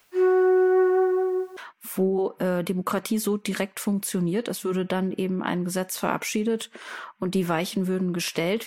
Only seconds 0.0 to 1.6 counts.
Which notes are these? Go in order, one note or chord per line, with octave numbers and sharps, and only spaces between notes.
F#4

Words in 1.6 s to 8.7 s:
wo äh, Demokratie so direkt funktioniert. Es würde dann eben ein Gesetz verabschiedet und die Weichen würden gestellt.